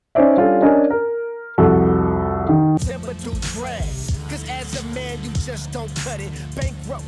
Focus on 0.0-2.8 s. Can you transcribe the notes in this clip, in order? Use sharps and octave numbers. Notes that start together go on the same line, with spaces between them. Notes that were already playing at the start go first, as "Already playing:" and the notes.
C#4 D#4 C5 D5 E5
G3 C#4 D4 F4 G4 A4
C#4 D4 A#4 D#5 G#5
A#4
C2 F2 F#4 A4
D#3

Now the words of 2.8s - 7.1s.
temper do drag. Cause as a man, you just don't cut it. Bankrupt